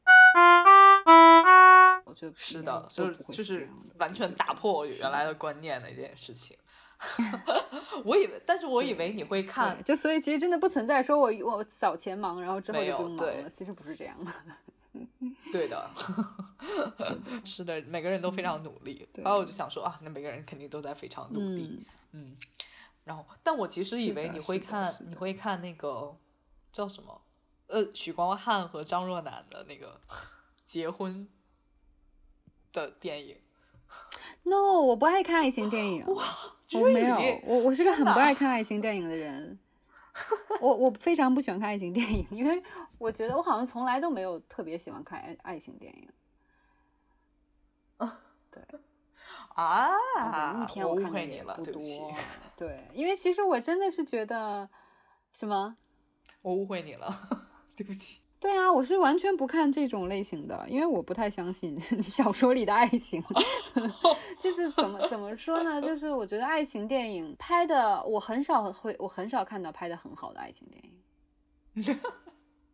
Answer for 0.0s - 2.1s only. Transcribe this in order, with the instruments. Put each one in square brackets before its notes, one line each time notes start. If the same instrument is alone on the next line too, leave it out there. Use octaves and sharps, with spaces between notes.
[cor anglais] F#5
F4
G4
E4
F#4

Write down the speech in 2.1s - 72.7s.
我觉得是的，就是就是完全打破我原来的观念的一件事情。我以为，但是我以为你会看，就所以其实真的不存在说我我早前忙，然后之后就不用忙了，其实不是这样的。对的，是的，每个人都非常努力。然后我就想说啊，那每个人肯定都在非常努力。嗯，然后，但我其实以为你会看，你会看那个叫什么？呃，许光汉和张若楠的那个结婚的电影。No，我不爱看爱情电影。哇，我没有，我我是个很不爱看爱情电影的人。我我非常不喜欢看爱情电影，因为我觉得我好像从来都没有特别喜欢看爱爱情电影。啊，对啊，一天我看的也不多。对，因为其实我真的是觉得什么，我误会你了，对不起。对啊，我是完全不看这种类型的，因为我不太相信 小说里的爱情。就是怎么怎么说呢？就是我觉得爱情电影拍的，我很少会，我很少看到拍的很好的爱情电影。